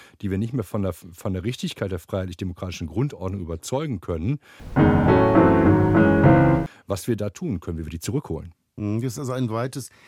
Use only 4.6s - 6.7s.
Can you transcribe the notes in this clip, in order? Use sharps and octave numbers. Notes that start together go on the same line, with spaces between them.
F#1 E2 D#3 G#3 D#4
A2 F#3 A3 C#4 F#4
F#2 E3 A3 C4 F#4
G#2 D#3 F#3
F#2 E3 G#3 C#4
C#2 C#3 E3 C4 D#4